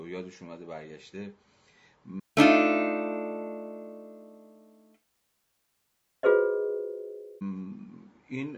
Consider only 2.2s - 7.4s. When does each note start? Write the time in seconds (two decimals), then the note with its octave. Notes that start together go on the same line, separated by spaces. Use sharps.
2.37 A3 D4 D#4 F4
6.23 F4 F#4 G#4 B4 C5 D#5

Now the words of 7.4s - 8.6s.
این